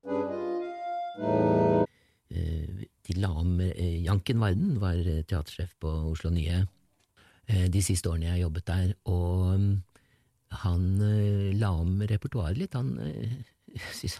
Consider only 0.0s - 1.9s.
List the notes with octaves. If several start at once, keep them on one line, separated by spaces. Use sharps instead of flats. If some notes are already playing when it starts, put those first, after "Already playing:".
G2 G3 C#4 D4 G#4 B4
F4 D#5
F5
E2 A2 G3 A3 D#4 B4